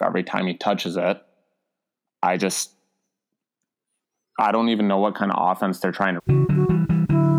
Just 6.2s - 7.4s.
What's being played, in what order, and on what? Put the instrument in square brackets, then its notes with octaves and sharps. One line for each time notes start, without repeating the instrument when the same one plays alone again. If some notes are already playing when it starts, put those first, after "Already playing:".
[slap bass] C#3 E3 [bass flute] F#4
[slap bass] D3 F#3
[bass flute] F#4
[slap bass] E3 G3
E3 G3
[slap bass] D3 F#3 [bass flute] E4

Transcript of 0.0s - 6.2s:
every time he touches it. I just, I don't even know what kind of offense they're trying to